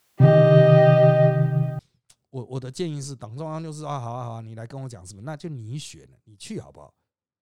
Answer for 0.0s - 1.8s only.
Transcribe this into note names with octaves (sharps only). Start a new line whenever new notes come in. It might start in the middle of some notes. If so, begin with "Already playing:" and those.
C3 D#3 G4 D#5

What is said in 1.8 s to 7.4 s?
我我的建议是，党中央就是啊，好啊好啊，你来跟我讲什么，那就你选了，你去好不好？